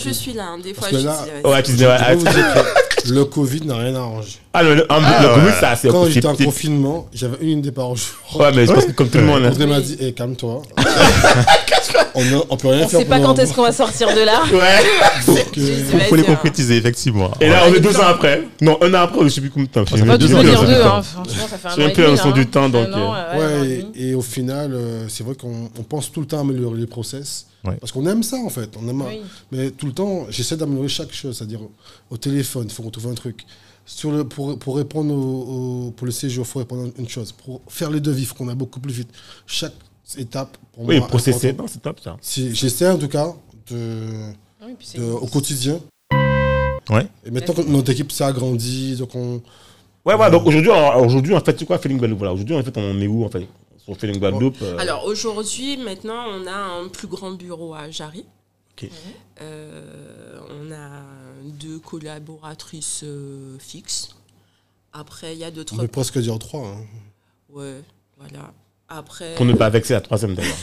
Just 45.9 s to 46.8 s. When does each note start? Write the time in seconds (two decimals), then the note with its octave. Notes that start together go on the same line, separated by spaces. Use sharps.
46.11 C#2 C5 B5